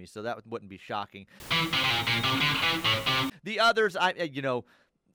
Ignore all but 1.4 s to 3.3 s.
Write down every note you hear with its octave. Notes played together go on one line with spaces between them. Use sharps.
E3
C3
C3
A#2
A#2
C3
D3
E3
A2
C3